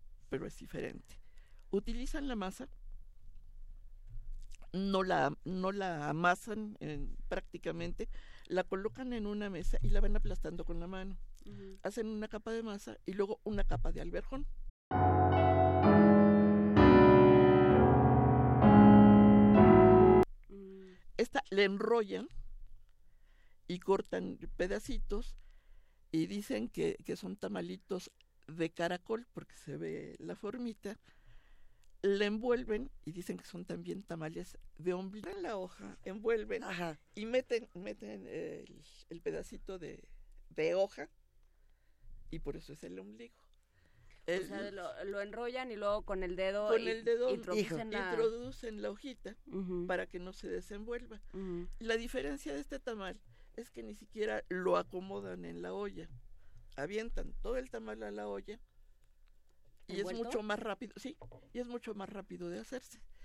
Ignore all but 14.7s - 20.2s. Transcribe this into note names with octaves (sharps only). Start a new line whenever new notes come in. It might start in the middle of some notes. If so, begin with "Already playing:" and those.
F#1 F#2 D3 F#5
F#5
E5
G#2 E3 G#3 D5
C#2 B2 F#3 B3 D4
E1 D2 C#3
A1 G#2 G#3 C#4
A1 A2 F#3 B3 E5
G#4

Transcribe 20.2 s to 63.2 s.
Mm. Esta la enrollan y cortan pedacitos y dicen que, que son tamalitos de caracol porque se ve la formita la envuelven y dicen que son también tamales de ombligo. En la hoja, envuelven y meten, meten el, pedacito de, hoja y por eso es el ombligo. o sea, lo, enrollan y luego con el dedo, con el dedo introducen, la... hojita para que no se desenvuelva. La diferencia de este tamal es que ni siquiera lo acomodan en la olla. Avientan todo el tamal a la olla y es mucho más rápido, sí, y es mucho más rápido de hacerse.